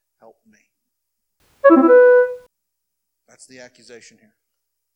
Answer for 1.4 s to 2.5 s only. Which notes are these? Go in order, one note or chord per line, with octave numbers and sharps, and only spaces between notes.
C#5
E4
C4
E4
B4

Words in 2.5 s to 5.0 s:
That's the accusation here.